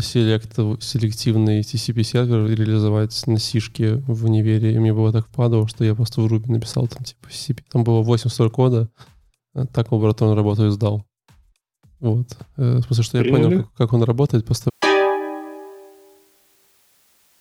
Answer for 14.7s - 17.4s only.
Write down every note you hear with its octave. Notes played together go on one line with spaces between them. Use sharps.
D#4 G4 D5 D#5 G#5 B5